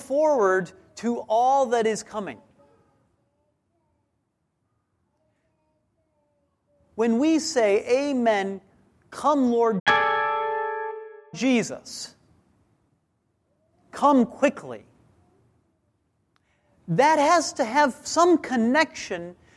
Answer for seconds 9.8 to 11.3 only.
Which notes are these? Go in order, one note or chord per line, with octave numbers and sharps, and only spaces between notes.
G#4 A4 D5 G#5